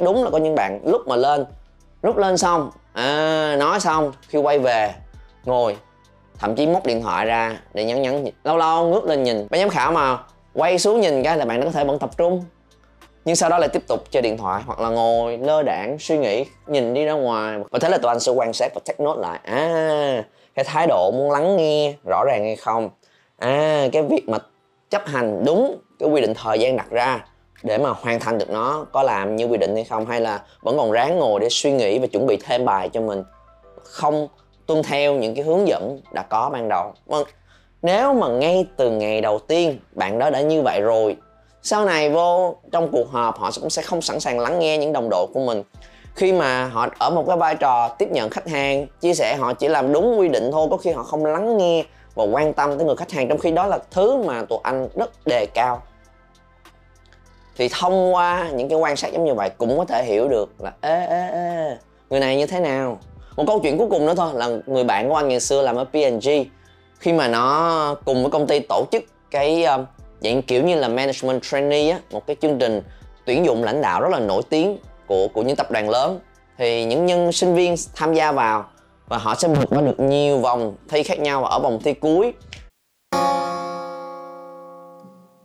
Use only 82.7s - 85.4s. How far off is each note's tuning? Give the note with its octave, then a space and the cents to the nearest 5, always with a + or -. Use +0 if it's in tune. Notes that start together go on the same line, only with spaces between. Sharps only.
F3 +0 C#4 +0